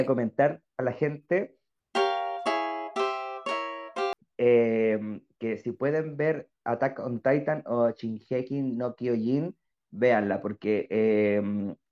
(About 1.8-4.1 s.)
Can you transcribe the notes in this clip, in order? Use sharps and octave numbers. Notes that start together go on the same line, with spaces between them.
G4 A#4 C#5 F5
E4 G#4 C#5
G4 C5 E5
E4 A#4 C#5
G4 C5 F5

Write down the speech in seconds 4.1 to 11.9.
em, que si pueden ver Attack on Titan o Shingeki no Kyojin, véanla, porque em,